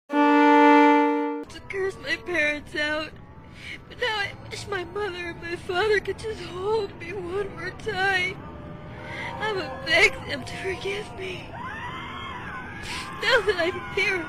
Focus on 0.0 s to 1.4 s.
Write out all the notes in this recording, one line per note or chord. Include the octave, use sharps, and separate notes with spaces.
D4 A#4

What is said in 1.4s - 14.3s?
to curse my parents out. But now I wish my mother and my father could just hold me one more time. I would beg them to forgive me. Now that I'm here,